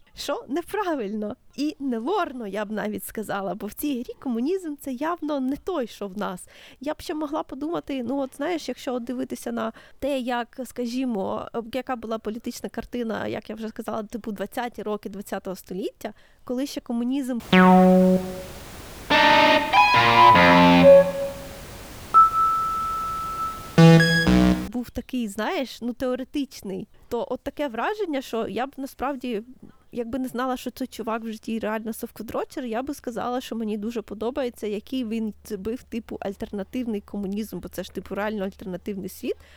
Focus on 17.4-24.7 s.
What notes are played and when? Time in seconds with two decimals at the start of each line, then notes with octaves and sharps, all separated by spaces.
17.53 F#3
19.11 D4 D#4
19.74 G5 G#5 B5
19.94 A#2
20.35 F2
20.81 C#5
22.14 E6
23.78 E3
24.00 G#6
24.27 B1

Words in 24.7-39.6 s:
був такий, знаєш, ну теоретичний, то от таке враження, що я б насправді якби не знала, що цей чувак в житті реально совкодрочер, я би сказала, що мені дуже подобається, який він збив типу альтернативний комунізм, бо це ж типу реально альтернативний світ.